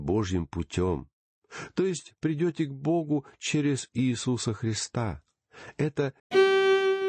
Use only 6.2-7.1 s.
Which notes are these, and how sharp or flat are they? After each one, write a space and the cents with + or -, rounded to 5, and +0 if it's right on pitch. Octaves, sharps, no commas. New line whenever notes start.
G4 -25